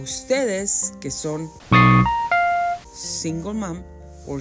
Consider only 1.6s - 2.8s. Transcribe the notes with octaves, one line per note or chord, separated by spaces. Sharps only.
B1 C#6 D#6 A6 C7
A#5
F5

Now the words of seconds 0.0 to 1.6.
ustedes que son